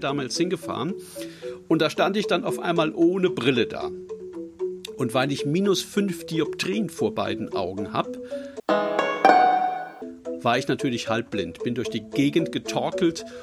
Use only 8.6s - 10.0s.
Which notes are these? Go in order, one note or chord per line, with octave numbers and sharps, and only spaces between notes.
E3 G#3
C#5
G5
F#5